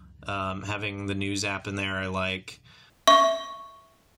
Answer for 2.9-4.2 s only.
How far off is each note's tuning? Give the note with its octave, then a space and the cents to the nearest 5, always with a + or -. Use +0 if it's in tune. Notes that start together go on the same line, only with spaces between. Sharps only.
E5 +0 C#6 +0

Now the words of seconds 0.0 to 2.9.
Um, having the news app in there, I like.